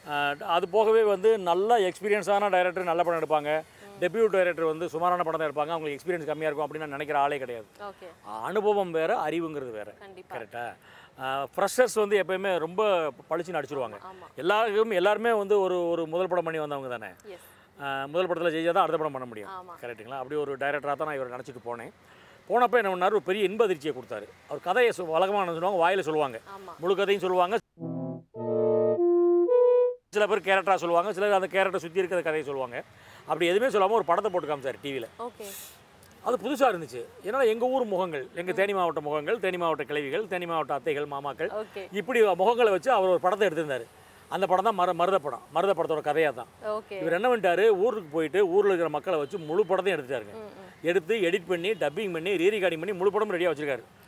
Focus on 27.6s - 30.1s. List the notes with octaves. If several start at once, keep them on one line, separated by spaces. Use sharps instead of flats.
B2 E3 C4
A#2 A4 D#5
F4
A#4 B4